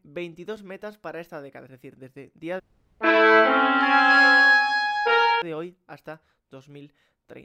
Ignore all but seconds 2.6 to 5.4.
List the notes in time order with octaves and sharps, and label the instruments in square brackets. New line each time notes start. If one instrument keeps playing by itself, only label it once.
[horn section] A3 E4
C4 C#4
[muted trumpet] G#5
[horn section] A#4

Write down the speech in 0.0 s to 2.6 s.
22 metas para esta década, es decir, desde día